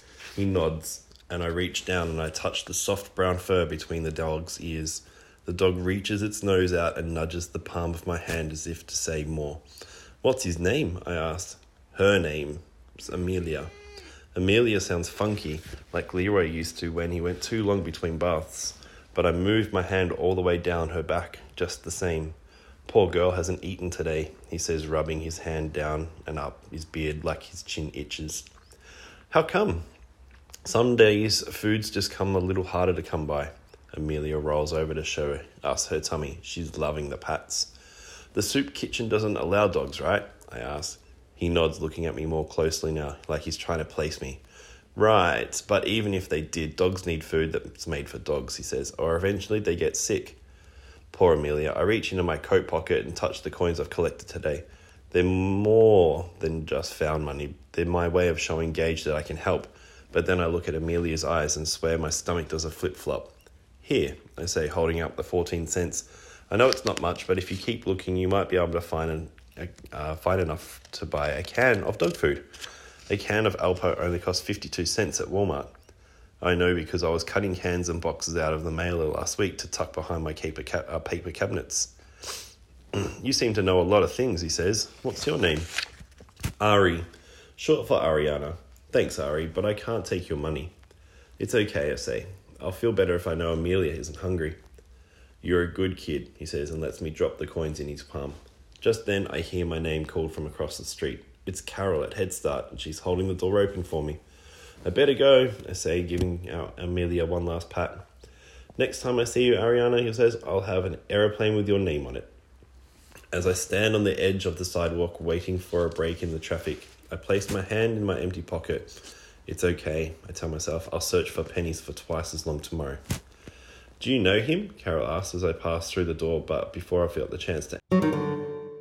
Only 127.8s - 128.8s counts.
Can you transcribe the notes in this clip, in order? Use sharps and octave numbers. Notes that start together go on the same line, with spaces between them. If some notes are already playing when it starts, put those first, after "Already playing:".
F#3
D#3
D3